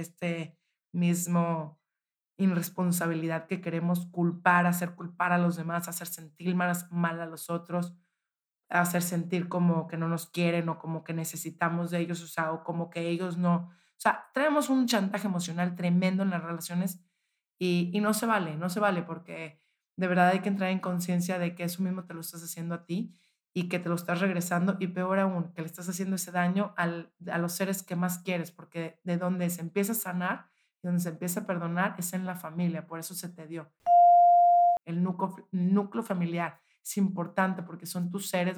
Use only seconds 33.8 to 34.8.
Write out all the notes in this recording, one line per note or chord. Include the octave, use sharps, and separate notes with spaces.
F5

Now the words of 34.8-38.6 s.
el núcleo, núcleo familiar es importante porque son tus seres